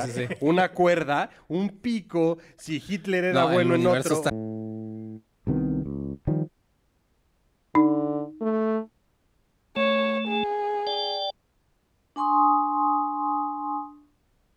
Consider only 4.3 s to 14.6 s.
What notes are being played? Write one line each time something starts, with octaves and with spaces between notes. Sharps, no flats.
A2
C2 C3 D#3 B3
C#2
D#3 F3 G3
D3 D#4
A3
A3 C#5
G#4
D5 G5
D4 G#5 C6 C#6 D#6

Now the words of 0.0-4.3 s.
Sí, sí, sí. una cuerda, un pico, si Hitler era No, bueno el en universo otro.